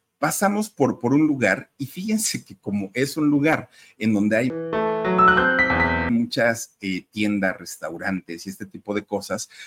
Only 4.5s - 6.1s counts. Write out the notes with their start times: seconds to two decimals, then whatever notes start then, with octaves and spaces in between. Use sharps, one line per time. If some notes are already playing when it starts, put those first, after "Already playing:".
Already playing: E3
4.73 A3
5.05 F#3
5.18 E6
5.28 F#6
5.37 C4 G6
5.59 B6
5.70 E2
5.80 B6